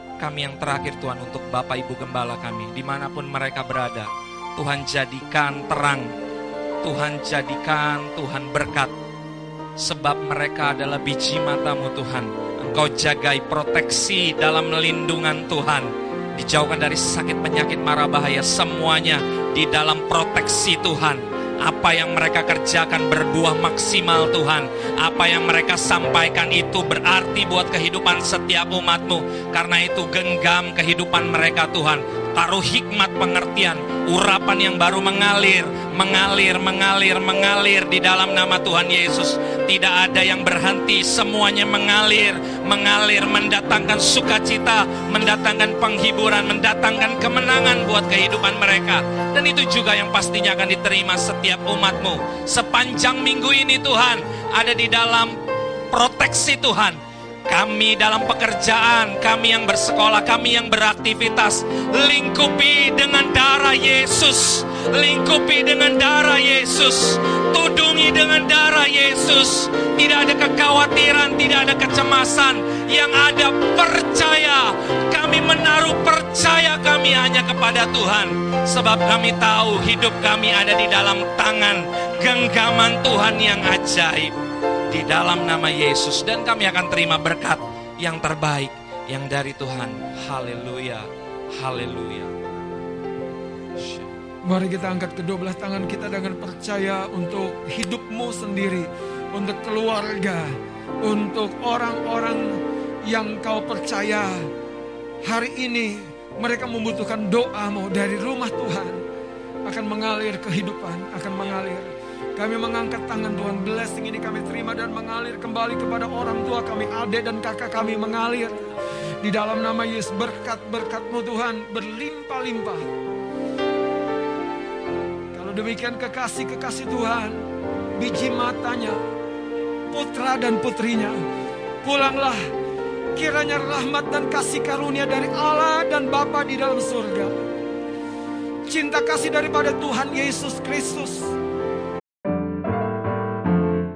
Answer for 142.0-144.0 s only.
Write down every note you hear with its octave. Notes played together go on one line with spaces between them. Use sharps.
F2 D3 G3 D5
A2 G3 A#3 E5
F5
E5
A2 G3 A#3
F2 D3 F3 A3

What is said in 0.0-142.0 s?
kami yang terakhir Tuhan untuk Bapak Ibu Gembala kami, di mana pun mereka berada. Tuhan jadikan terang, Tuhan jadikan Tuhan berkat, sebab mereka adalah biji matamu Tuhan. Engkau jagai proteksi dalam lindungan Tuhan. Dijauhkan dari sakit penyakit marah bahaya semuanya di dalam proteksi Tuhan. Apa yang mereka kerjakan berbuah maksimal Tuhan. Apa yang mereka sampaikan itu berarti buat kehidupan setiap umatmu. Karena itu genggam kehidupan mereka Tuhan. Taruh hikmat pengertian, urapan yang baru mengalir, mengalir, mengalir, mengalir di dalam nama Tuhan Yesus. Tidak ada yang berhenti, semuanya mengalir, mengalir, mendatangkan sukacita, mendatangkan penghiburan, mendatangkan kemenangan buat kehidupan mereka. Dan itu juga yang pastinya akan diterima setiap umatmu. Sepanjang minggu ini Tuhan, ada di dalam proteksi Tuhan. Kami dalam pekerjaan, kami yang bersekolah, kami yang beraktivitas, lingkupi dengan darah Yesus, lingkupi dengan darah Yesus, tudungi dengan darah Yesus. Tidak ada kekhawatiran, tidak ada kecemasan, yang ada percaya. Kami menaruh percaya kami hanya kepada Tuhan, sebab kami tahu hidup kami ada di dalam tangan genggaman Tuhan yang ajaib di dalam nama Yesus dan kami akan terima berkat yang terbaik yang dari Tuhan. Haleluya. Haleluya. Mari kita angkat kedua belah tangan kita dengan percaya untuk hidupmu sendiri, untuk keluarga, untuk orang-orang yang kau percaya. Hari ini mereka membutuhkan doamu dari rumah Tuhan. Akan mengalir kehidupan, akan mengalir. Kami mengangkat tangan Tuhan, blessing ini kami terima dan mengalir kembali kepada orang tua kami, adik dan kakak kami mengalir. Di dalam nama Yesus berkat-berkatmu Tuhan berlimpah-limpah. demikian kekasih-kekasih Tuhan, biji matanya, putra dan putrinya, pulanglah kiranya rahmat dan kasih karunia dari Allah dan Bapa di dalam surga. Cinta kasih daripada Tuhan Yesus Kristus